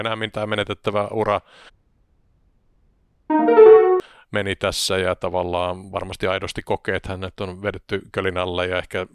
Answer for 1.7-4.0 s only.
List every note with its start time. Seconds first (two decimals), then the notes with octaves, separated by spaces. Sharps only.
3.30 D#4
3.39 A#3
3.48 A#4
3.57 A4
3.65 F#4